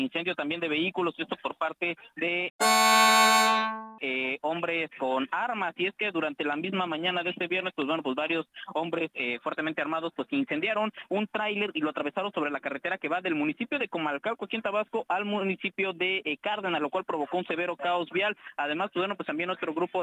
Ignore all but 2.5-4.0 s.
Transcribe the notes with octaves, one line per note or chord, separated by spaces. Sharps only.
A3 F#5